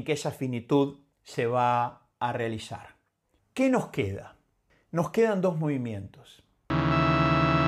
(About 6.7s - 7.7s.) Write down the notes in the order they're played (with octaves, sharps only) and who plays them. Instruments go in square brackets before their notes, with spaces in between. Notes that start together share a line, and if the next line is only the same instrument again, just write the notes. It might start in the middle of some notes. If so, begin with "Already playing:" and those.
Already playing: [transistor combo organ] D#2 C#3 E3
E5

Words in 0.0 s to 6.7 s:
que esa finitud se va a realizar. ¿Qué nos queda? Nos quedan dos movimientos.